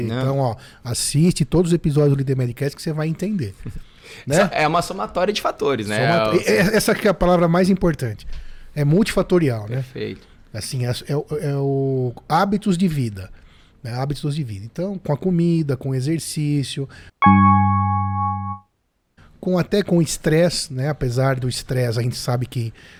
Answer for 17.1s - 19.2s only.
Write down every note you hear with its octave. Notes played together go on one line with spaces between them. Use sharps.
G2 G#5 C#6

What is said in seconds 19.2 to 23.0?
com até com estresse, né? Apesar do estresse, a gente sabe que